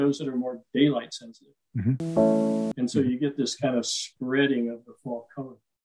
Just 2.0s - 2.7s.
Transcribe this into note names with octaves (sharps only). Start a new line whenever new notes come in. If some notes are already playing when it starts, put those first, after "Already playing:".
Already playing: E3
A3 C#4 E4